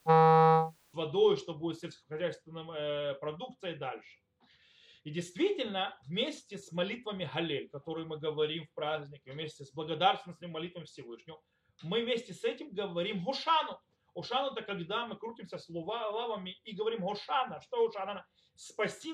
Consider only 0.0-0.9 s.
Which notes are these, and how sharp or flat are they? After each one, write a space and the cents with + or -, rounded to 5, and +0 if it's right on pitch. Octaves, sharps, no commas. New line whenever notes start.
E3 -45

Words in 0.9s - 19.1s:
водой, что будет с сельскохозяйственной э, продукцией дальше. И действительно, вместе с молитвами Галель, которые мы говорим в празднике, вместе с благодарственными молитвами Всевышнего, мы вместе с этим говорим Гушану. Ошана это когда мы крутимся с лавами и говорим Ошана. Что Ошана? Спаси